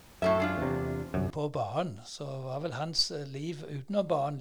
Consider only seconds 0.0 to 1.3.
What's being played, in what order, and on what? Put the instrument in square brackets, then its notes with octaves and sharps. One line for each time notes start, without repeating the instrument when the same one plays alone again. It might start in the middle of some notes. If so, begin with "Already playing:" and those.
[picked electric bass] F#2 [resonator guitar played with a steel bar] A2 A4 E5
[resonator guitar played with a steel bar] G#3 D4 F4
[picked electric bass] E2 C3
G1 C2 F#2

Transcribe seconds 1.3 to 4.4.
på banen. Så var vel hans liv utenom banen